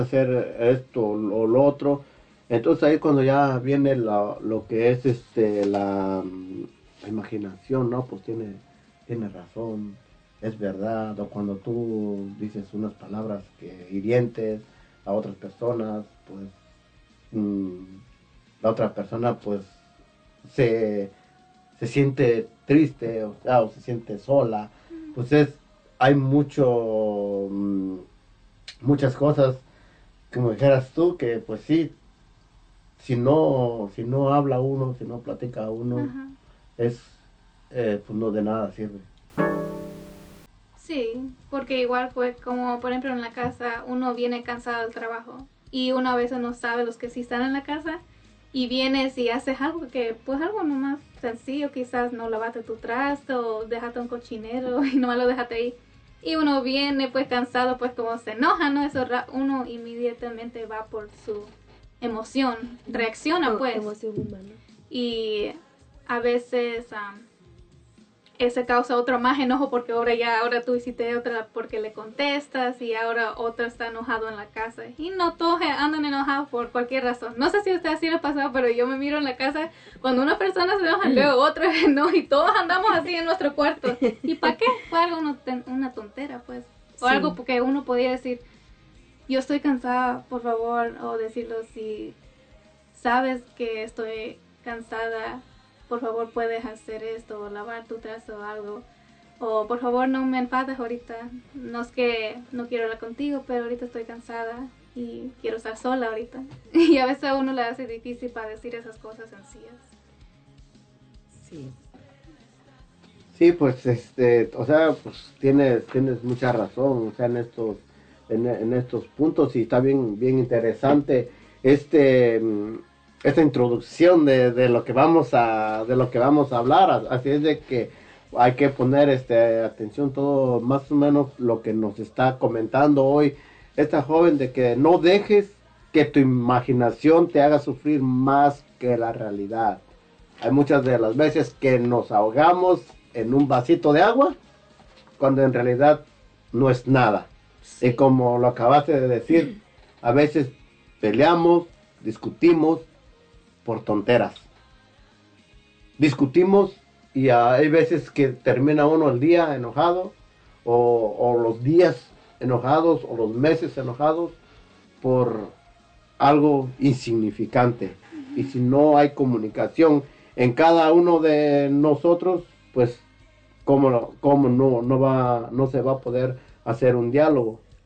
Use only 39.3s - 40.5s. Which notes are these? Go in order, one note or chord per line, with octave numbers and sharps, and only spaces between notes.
E3 G3 D4 A4 C#5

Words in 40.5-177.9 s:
Sí, porque igual fue como, por ejemplo, en la casa uno viene cansado del trabajo y uno a veces no sabe los que sí están en la casa y vienes y haces algo que, pues algo nomás sencillo, quizás no lavaste tu traste o dejaste un cochinero y nomás lo dejaste ahí. Y uno viene pues cansado, pues como se enoja, ¿no? Eso uno inmediatamente va por su emoción, reacciona pues. Emoción humana. Y a veces am, ese causa otro más enojo porque ahora ya, ahora tú hiciste otra porque le contestas y ahora otro está enojado en la casa. Y no todos andan enojados por cualquier razón. No sé si a usted así le ha pasado, pero yo me miro en la casa cuando una persona se enoja, luego otra no, y todos andamos así en nuestro cuarto. ¿Y para qué? Fue algo, ten- una tontera, pues. O Sí. algo que uno podía decir, yo estoy cansada, por favor, o decirlo si sabes que estoy cansada, por favor puedes hacer esto, o lavar tu trazo o algo. O por favor no me enfades ahorita. No es que no quiero hablar contigo, pero ahorita estoy cansada y quiero estar sola ahorita. Y a veces a uno le hace difícil para decir esas cosas sencillas. Sí. Sí, pues, este, o sea, pues tienes, tienes mucha razón, o sea, en estos, en, en estos puntos y está bien, bien interesante este, mm, esta introducción de, de lo que vamos a, de lo que vamos a hablar, así es de que hay que poner, este, atención todo, más o menos lo que nos está comentando hoy esta joven de que no dejes que tu imaginación te haga sufrir más que la realidad. Hay muchas de las veces que nos ahogamos en un vasito de agua cuando en realidad no es nada. Y como lo acabaste de decir, a veces peleamos, discutimos por tonteras. Discutimos y hay veces que termina uno el día enojado o, los días enojados o los meses enojados por algo insignificante. Y si no hay comunicación en cada uno de nosotros, pues cómo, cómo no, no, va, no se va a poder hacer un diálogo.